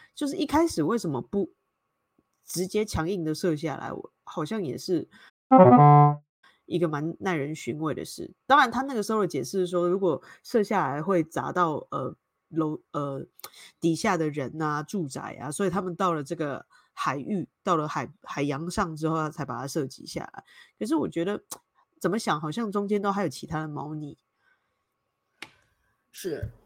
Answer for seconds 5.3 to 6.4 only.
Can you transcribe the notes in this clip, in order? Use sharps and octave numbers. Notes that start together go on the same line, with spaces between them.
C4
F#3
B2
B3
D3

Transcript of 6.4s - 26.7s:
一个蛮耐人寻味的事。当然，他那个时候的解释是说，如果射下来会砸到呃。楼呃底下的人呐，住宅啊，所以他们到了这个海域，到了海海洋上之后，他才把它设计下来。可是我觉得怎么想，好像中间都还有其他的猫腻。是，